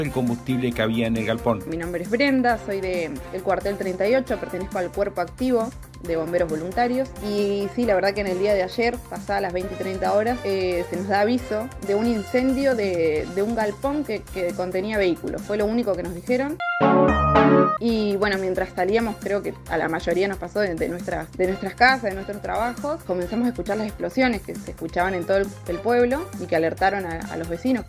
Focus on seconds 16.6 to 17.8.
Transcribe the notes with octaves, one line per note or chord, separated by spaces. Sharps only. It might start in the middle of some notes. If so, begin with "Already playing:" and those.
Already playing: F5
D3 F#3 A3 C#4
D2 D#5
D3 F#3 A3 C#4